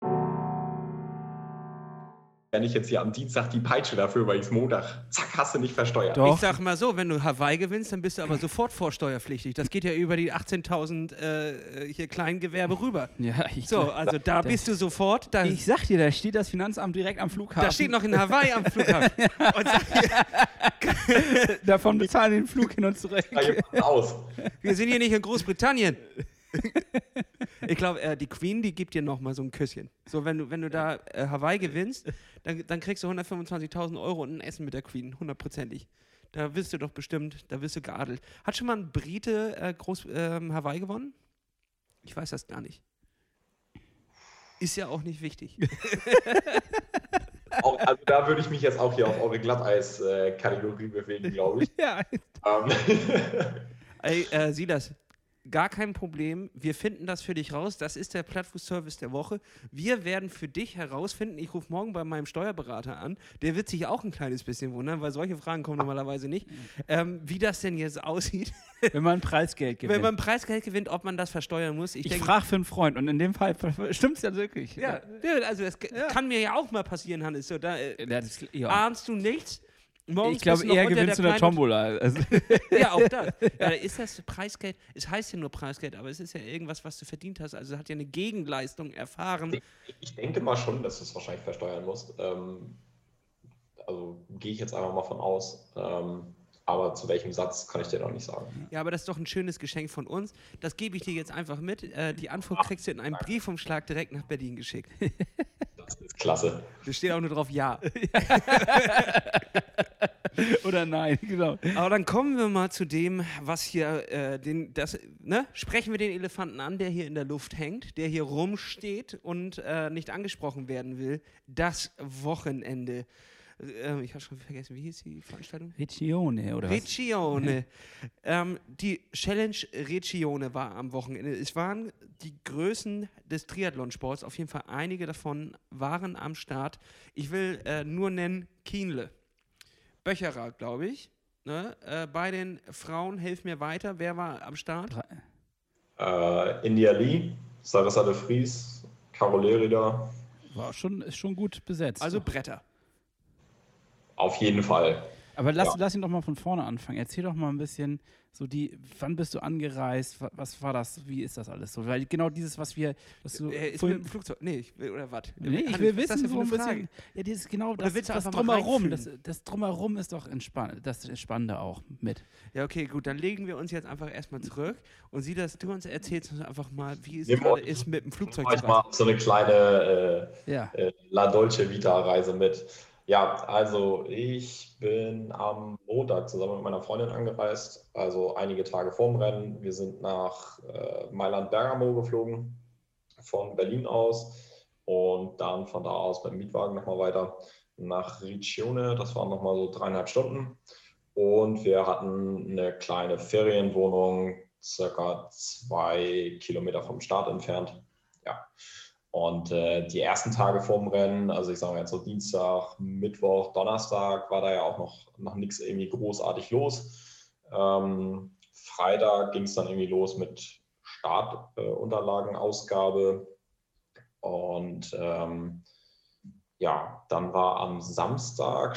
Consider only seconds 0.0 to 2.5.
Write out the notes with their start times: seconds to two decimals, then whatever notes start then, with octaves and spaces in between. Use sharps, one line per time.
0.02 D#2 B2 F#3 A3